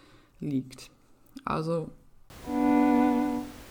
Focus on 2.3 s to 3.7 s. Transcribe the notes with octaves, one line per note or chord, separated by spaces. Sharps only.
B3 D4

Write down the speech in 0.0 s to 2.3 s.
liegt. Also